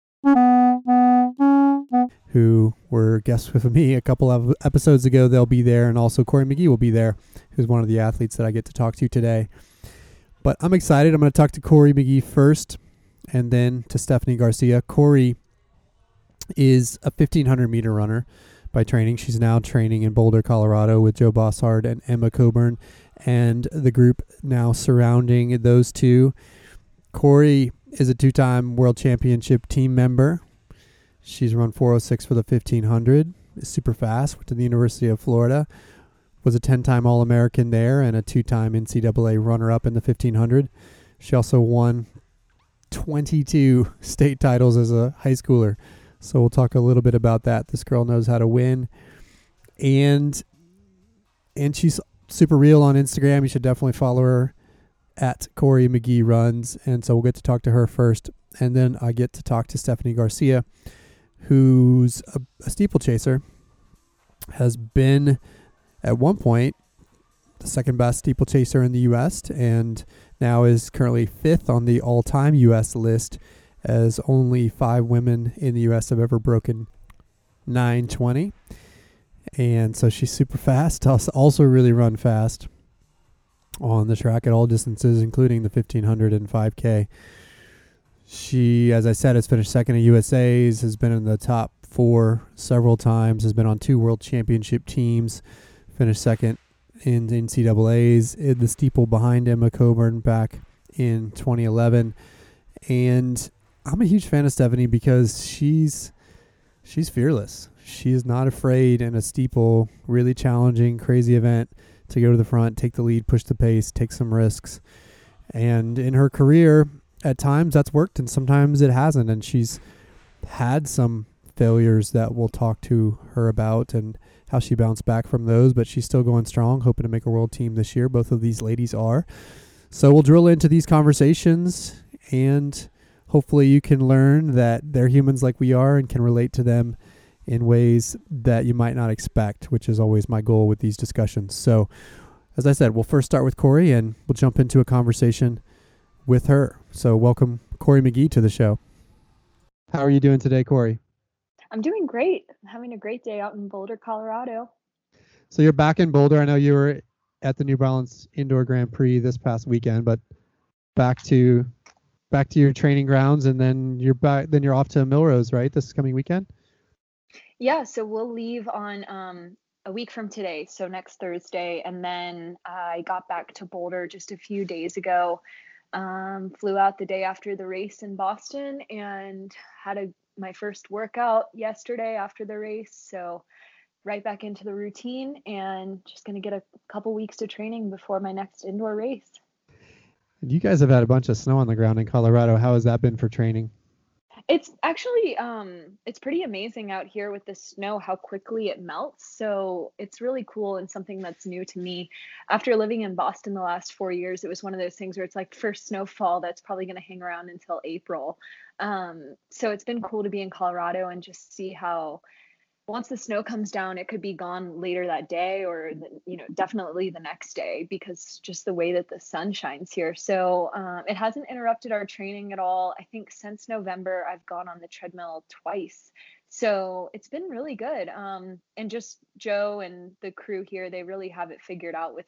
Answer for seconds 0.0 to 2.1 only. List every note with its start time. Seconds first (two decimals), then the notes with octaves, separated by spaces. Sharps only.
0.25 C#4
0.35 B3
0.87 B3
1.40 C#4
1.93 B3